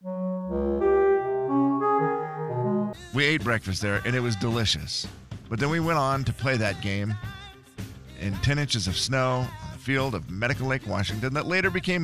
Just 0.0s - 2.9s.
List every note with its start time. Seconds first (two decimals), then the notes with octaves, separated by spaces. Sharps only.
0.04 F#3
0.46 C#2
0.81 G4
1.20 C3
1.49 C#4
1.80 G#4
2.00 D#3
2.48 B2
2.64 G#3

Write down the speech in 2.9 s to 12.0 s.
we ate breakfast there and it was delicious. But then we went on to play that game in 10 inches of snow on the field of Medical Lake, Washington, that later became